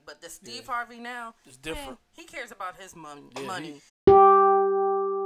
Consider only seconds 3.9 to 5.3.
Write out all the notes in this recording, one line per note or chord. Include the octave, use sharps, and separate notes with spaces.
G4